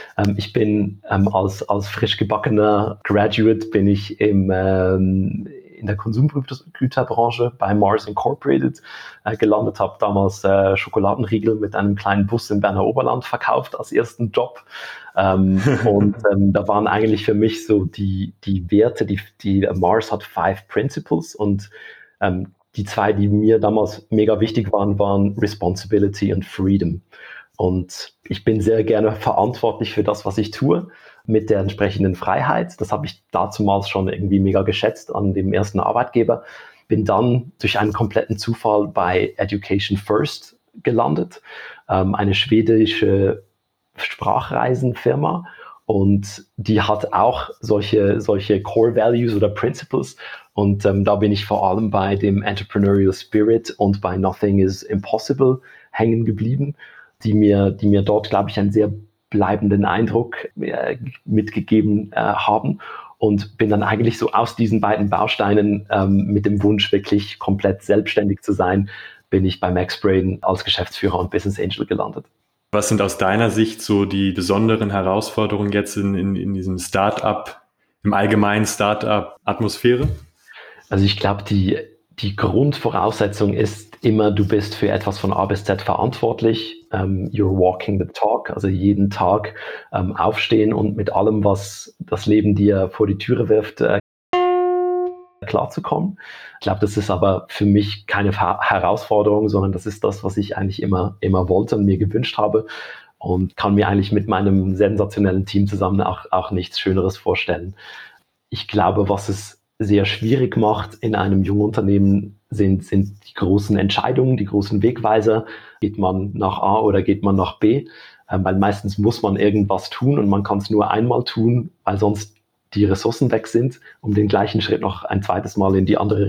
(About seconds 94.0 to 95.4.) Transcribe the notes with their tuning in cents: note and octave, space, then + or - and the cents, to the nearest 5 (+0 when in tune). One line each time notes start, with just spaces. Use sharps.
F4 +45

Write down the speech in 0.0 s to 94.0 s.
Ähm, ich bin ähm, als, als frisch gebackener Graduate bin ich im, ähm, in der Konsumgüterbranche bei Mars Incorporated äh, gelandet, habe damals äh, Schokoladenriegel mit einem kleinen Bus im Berner Oberland verkauft als ersten Job. Ähm, und ähm, da waren eigentlich für mich so die, die Werte, die, die Mars hat Five Principles und ähm, die zwei, die mir damals mega wichtig waren, waren Responsibility und Freedom. Und ich bin sehr gerne verantwortlich für das, was ich tue, mit der entsprechenden Freiheit. Das habe ich dazumals schon irgendwie mega geschätzt an dem ersten Arbeitgeber. Bin dann durch einen kompletten Zufall bei Education First gelandet, ähm, eine schwedische Sprachreisenfirma und die hat auch solche, solche Core Values oder Principles. Und ähm, da bin ich vor allem bei dem Entrepreneurial Spirit und bei Nothing is Impossible hängen geblieben, die mir, die mir dort, glaube ich, einen sehr bleibenden Eindruck äh, mitgegeben äh, haben. Und bin dann eigentlich so aus diesen beiden Bausteinen ähm, mit dem Wunsch, wirklich komplett selbstständig zu sein, bin ich bei MaxBrain als Geschäftsführer und Business Angel gelandet. Was sind aus deiner Sicht so die besonderen Herausforderungen jetzt in, in, in diesem Startup, im allgemeinen Startup-Atmosphäre? Also ich glaube, die, die Grundvoraussetzung ist immer, du bist für etwas von A bis Z verantwortlich. Um, ähm, you're walking the talk, also jeden Tag um, ähm, aufstehen und mit allem, was das Leben dir vor die Türe wirft, äh,